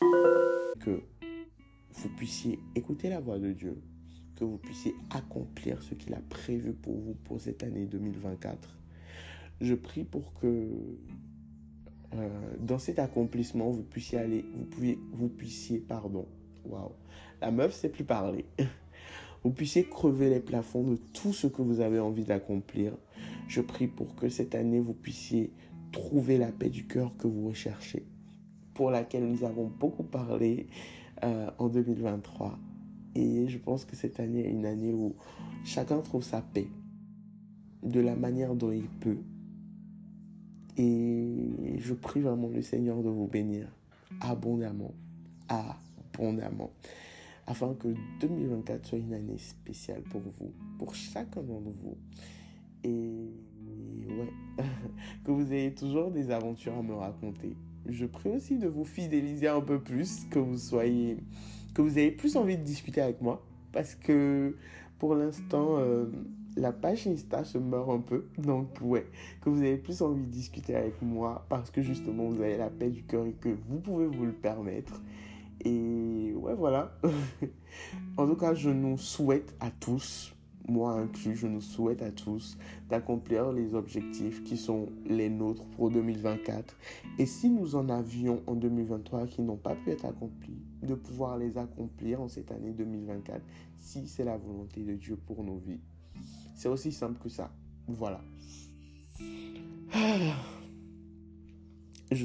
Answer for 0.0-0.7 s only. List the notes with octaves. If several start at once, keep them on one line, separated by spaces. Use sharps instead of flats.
F4
C5
B4
C5